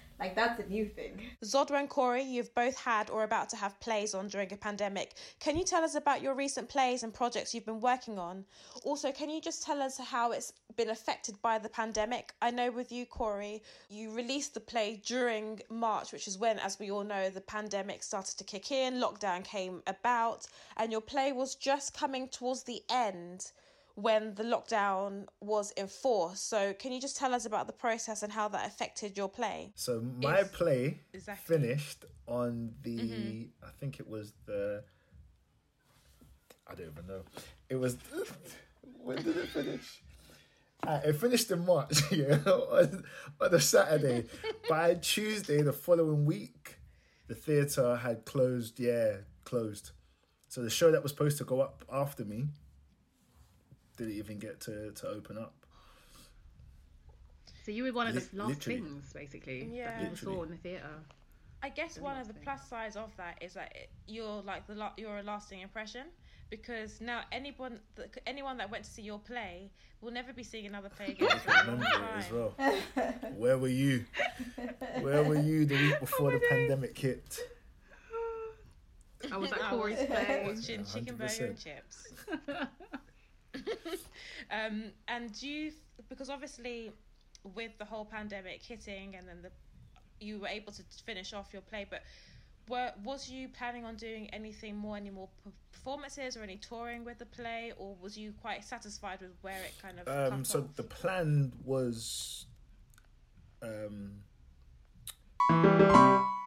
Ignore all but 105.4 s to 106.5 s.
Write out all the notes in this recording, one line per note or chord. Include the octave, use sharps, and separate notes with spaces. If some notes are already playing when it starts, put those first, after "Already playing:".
Already playing: B5 C#6
E3
G3
G3
C6
C3 B5 C#6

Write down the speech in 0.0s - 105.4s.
Like that's a new thing. Zodwa and Corey, you've both had or about to have plays on during a pandemic. Can you tell us about your recent plays and projects you've been working on? Also, can you just tell us how it's been affected by the pandemic? I know with you, Corey, you released the play during March, which is when, as we all know, the pandemic started to kick in, lockdown came about, and your play was just coming towards the end when the lockdown was enforced. So, can you just tell us about the process and how that affected your play? So my If- play Exactly. finished on the I think it was the I don't even know. It was when did it finish? Uh, it finished in March, yeah, on, on a Saturday. By Tuesday the following week, the theatre had closed. Yeah, closed. So the show that was supposed to go up after me didn't even get to, to open up. So you were one of the Lit- last literally. things, basically, Yeah. that people saw in the theatre. I guess one of the lasting. plus sides of that is that it, you're like the la- you're a lasting impression because now anyone that, anyone that went to see your play will never be seeing another play again for Remember it as well. Where were you? Where were you the week oh before the pandemic hit? I was at Corey's was play. watching chicken burger and chips. um, and do you because obviously with the whole pandemic hitting and then the you were able to finish off your play, but were was you planning on doing anything more, any more performances or any touring with the play, or was you quite satisfied with where it kind of Um, so off? the plan was, um,